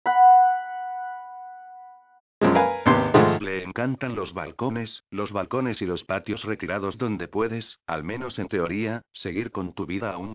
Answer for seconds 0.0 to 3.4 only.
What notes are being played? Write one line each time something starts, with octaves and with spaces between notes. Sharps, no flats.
F#5 B5
F#2 F3 G#3
A#4 B4 F5 G#5
G#1 D#2 C3 B3 G4 C6
G#2 D#3 F3 G#3 A3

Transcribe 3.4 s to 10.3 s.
le encantan los balcones, los balcones y los patios retirados donde puedes, al menos en teoría, seguir con tu vida a un